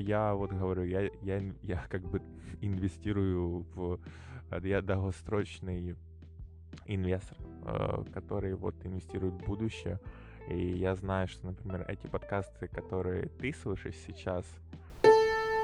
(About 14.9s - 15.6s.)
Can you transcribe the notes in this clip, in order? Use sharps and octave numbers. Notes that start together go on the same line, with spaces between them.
A4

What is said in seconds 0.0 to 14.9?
я вот говорю, я, я, я как бы инвестирую в... Я долгосрочный инвестор, э, который вот инвестирует в будущее. И я знаю, что, например, эти подкасты, которые ты слышишь сейчас,